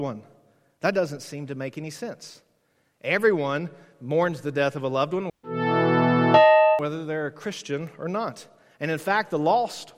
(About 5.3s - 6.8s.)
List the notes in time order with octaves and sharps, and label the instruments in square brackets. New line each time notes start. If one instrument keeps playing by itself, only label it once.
[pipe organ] B2 E3 A4
[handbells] D#5 A5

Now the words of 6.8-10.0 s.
whether they're a Christian or not. And in fact, the lost